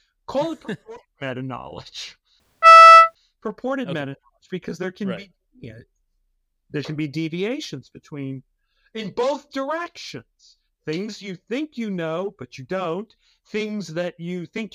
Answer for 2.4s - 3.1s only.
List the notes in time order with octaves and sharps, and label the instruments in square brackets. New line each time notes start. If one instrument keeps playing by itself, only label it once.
[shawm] E5